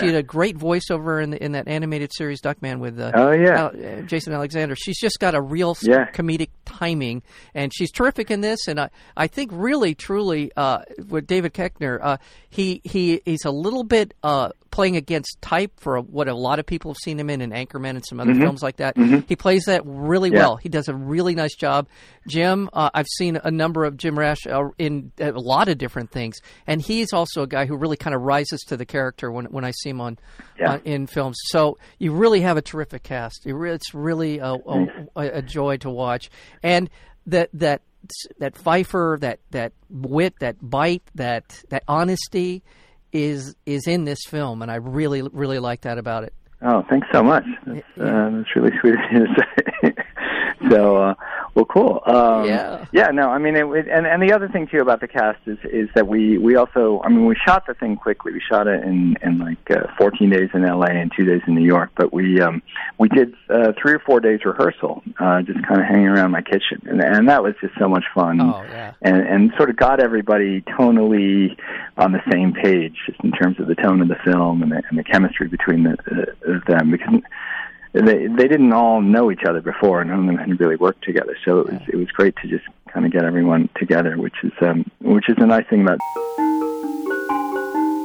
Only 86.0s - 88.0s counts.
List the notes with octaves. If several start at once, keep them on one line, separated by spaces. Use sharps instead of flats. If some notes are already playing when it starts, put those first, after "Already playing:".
Already playing: G5 A#5
A#4
D#4
A#4
D4
G4 C5
D4 G#5 C6
G4 C5
D#4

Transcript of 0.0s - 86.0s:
She had a great voiceover in the, in that animated series Duckman with uh, oh yeah uh, Jason Alexander. She's just got a real yeah. comedic timing, and she's terrific in this. And I I think really truly uh, with David Koechner, uh, he he he's a little bit uh, playing against type for what a lot of people have seen him in in Anchorman and some other mm-hmm. films like that. Mm-hmm. He plays that really yeah. well. He does a really nice job. Jim, uh, I've seen a number of Jim Rash uh, in a lot of different things, and he's also a guy who really kind of rises to the character when when I see him on yeah. uh, in films. So you really have a terrific cast. It's really a, a, a joy to watch, and that that that Feiffer, that that wit, that bite, that that honesty is is in this film, and I really really like that about it. Oh, thanks so much. That's, yeah. uh, that's really sweet of you to say. so, uh, well, cool. Um, yeah. Yeah. No, I mean, it, it, and and the other thing too about the cast is is that we we also, I mean, we shot the thing quickly. We shot it in in like uh, 14 days in L.A. and two days in New York. But we um we did uh, three or four days rehearsal, uh, just kind of hanging around my kitchen, and and that was just so much fun. Oh yeah. And and sort of got everybody tonally on the same page, just in terms of the tone of the film and the, and the chemistry between the, uh, them because they they didn't all know each other before. And none of them had really worked together, so it was it was great to just kind of get everyone together, which is um, which is a nice thing about